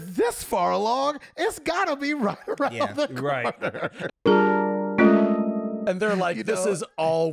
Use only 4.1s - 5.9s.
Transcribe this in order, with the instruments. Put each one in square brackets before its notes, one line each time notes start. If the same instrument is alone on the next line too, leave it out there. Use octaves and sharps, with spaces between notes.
[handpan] G3 D4 A#4 [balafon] F4 G#4
[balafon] G#3 C#4 F4 [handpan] A3 D#5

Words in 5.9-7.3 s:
And they're like, You this know? is all